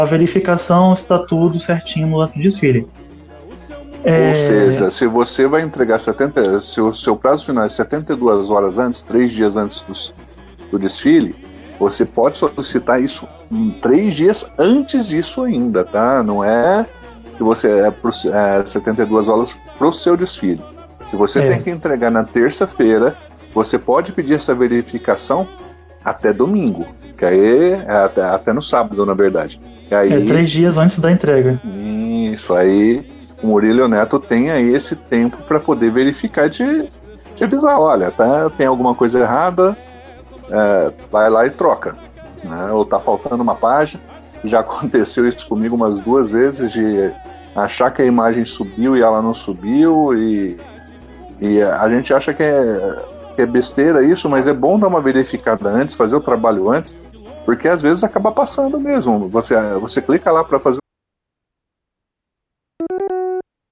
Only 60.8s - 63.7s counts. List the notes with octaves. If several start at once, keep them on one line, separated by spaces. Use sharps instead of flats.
E4
F#4
G4
F#4